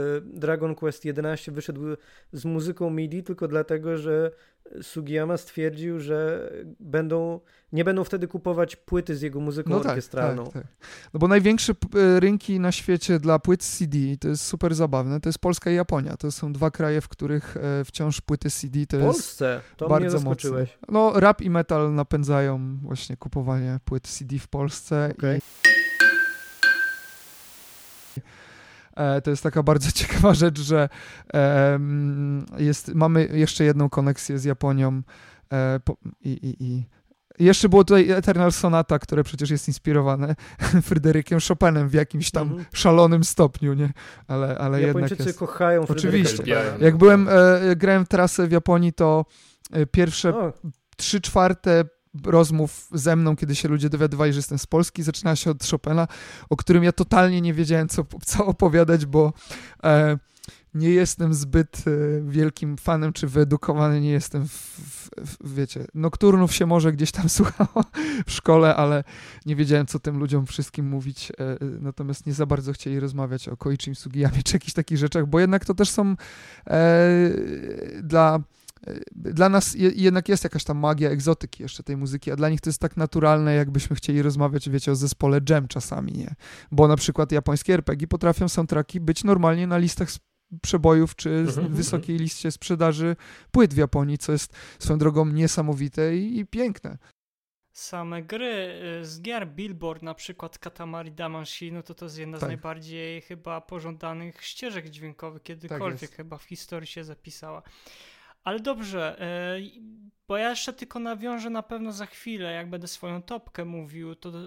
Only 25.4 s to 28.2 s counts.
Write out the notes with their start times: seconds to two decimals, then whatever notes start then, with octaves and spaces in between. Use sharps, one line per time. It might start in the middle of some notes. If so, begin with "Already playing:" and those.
25.65 A#6
26.00 G6
26.63 G6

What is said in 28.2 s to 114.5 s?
i to jest taka bardzo ciekawa rzecz, że e, mm, jest, mamy jeszcze jedną koneksję z Japonią e, i, i, i jeszcze było tutaj Eternal Sonata, które przecież jest inspirowane Fryderykiem Chopinem w jakimś tam Mhm. szalonym stopniu, nie? Ale, ale jednak jest. kochają Fryderyka Oczywiście. Chopina. Jak byłem, e, grałem trasę w Japonii, to e, pierwsze O, trzy czwarte rozmów ze mną, kiedy się ludzie dowiadywali, że jestem z Polski, zaczynała się od Chopina, o którym ja totalnie nie wiedziałem, co, co opowiadać, bo e, nie jestem zbyt e, wielkim fanem, czy wyedukowany nie jestem, w, w, w, wiecie, nokturnów się może gdzieś tam słuchało w szkole, ale nie wiedziałem, co tym ludziom wszystkim mówić, e, e, natomiast nie za bardzo chcieli rozmawiać o Koichim Sugiyamie, czy jakichś takich rzeczach, bo jednak to też są e, dla dla nas je, jednak jest jakaś tam magia egzotyki jeszcze tej muzyki, a dla nich to jest tak naturalne, jakbyśmy chcieli rozmawiać, wiecie, o zespole Jam czasami, nie? Bo na przykład japońskie RPG potrafią soundtracki być normalnie na listach przebojów, czy mhm, mhm. wysokiej liście sprzedaży płyt w Japonii, co jest swoją drogą niesamowite i, i piękne same gry y, z gier Billboard, na przykład Katamari Damacy, no to to jest jedna tak. z najbardziej chyba pożądanych ścieżek dźwiękowych kiedykolwiek tak chyba w historii się zapisała. Ale dobrze, y, bo ja jeszcze tylko nawiążę na pewno za chwilę, jak będę swoją topkę mówił, to